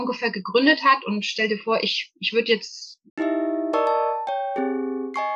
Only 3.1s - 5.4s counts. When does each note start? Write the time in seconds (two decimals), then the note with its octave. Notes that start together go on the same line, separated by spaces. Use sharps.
3.18 D#4 E4 G4 D#5 E5
3.73 A#4 D5 D#5 A5 C#6 E6
3.87 A5
4.27 C#5 G5
4.56 C4 G4 G#4
5.14 D#5 G#5 C#6 C7